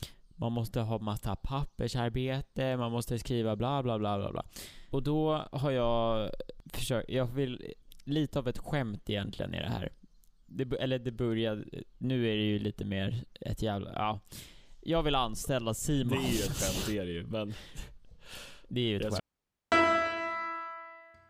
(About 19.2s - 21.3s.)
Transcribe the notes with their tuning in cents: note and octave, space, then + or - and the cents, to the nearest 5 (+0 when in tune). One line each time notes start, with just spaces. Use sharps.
E4 +5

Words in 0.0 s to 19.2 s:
Man måste ha massa pappersarbete, man måste skriva bla bla bla bla bla. Och då har jag försökt, jag vill, lite av ett skämt egentligen i det här. Det, eller det började, nu är det ju lite mer ett jävla, ja. Jag vill anställa Det Simon. är ju ett skämt, det är det ju. Men Det är ju ett jag skämt.